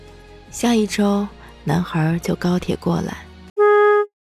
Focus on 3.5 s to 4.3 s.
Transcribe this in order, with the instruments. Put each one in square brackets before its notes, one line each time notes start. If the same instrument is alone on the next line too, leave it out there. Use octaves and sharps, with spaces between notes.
[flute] G#4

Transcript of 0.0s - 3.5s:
下一周，男孩就高铁过来，